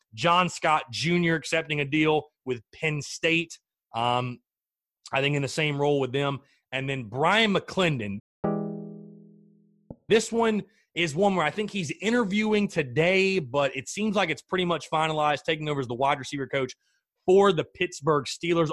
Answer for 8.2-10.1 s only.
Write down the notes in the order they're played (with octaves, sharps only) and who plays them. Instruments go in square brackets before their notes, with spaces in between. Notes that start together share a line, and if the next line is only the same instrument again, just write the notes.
[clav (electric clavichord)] E3 G#3 G4 D5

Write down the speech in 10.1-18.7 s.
This one is one where I think he's interviewing today, but it seems like it's pretty much finalized, taking over as the wide receiver coach for the Pittsburgh Steelers.